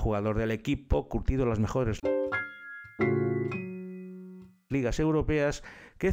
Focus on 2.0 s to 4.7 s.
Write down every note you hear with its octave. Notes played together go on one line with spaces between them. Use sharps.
D4 G4 C5
F6 G#6 C7
A2 C#3 F4 F#4 B6 C7
F#3 D#7